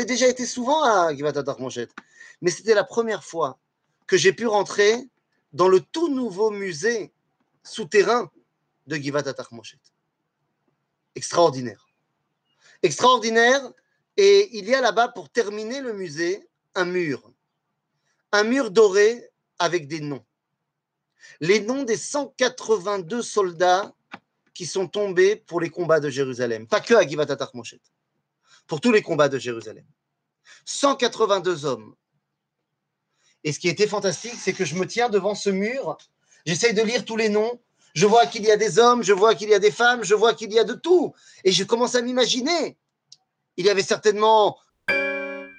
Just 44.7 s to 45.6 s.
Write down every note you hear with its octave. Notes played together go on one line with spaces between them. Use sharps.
G3 C#4 G6 G#6 D7